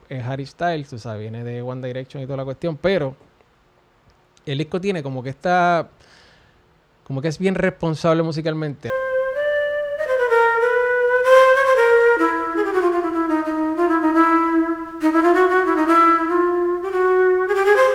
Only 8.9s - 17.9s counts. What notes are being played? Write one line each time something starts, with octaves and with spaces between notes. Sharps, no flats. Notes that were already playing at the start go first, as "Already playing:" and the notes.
Already playing: C5
D5
D#5
C5
B4
A#4
B4
C5
C#5
C5
A#4
E4
G#4
G4
F#4
F4
F4
E4
E4
D#4
D#4
F4
E4
D#4
E4
D#4
E4
F4
F#4
F#4
E4
D#4
E4
F4
G4
F#4
G#4
G4
G#4
C5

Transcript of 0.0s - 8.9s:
es Harry Styles, o sea, viene de One Direction y toda la cuestión, pero el disco tiene como que está, como que es bien responsable musicalmente,